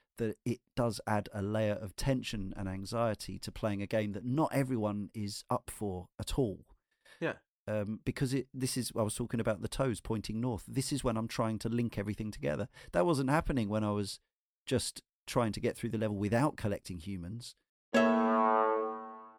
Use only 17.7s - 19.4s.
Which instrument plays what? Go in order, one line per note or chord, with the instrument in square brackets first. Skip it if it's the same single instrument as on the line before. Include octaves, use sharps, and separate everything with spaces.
[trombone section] A2 [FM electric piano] A#3 [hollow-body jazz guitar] C#5 E5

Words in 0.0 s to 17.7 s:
that it does add a layer of tension and anxiety to playing a game that not everyone is up for at all. Yeah. Um, because it this is I was talking about the toes pointing north. This is when I'm trying to link everything together. That wasn't happening when I was just trying to get through the level without collecting humans.